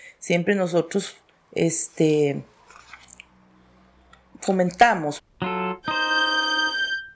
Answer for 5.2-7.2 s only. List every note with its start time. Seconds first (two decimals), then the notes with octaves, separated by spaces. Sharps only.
5.42 F#3 F4 A4
5.88 D#4 C5 G6